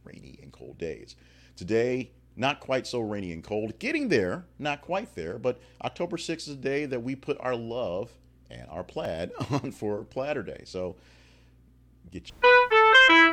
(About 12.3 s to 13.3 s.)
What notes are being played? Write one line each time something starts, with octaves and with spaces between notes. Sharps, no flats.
B4
A4
C5
E4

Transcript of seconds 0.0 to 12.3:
rainy and cold days. Today, not quite so rainy and cold. Getting there, not quite there, but October 6th is a day that we put our love and our plaid on for Plaidurday. So get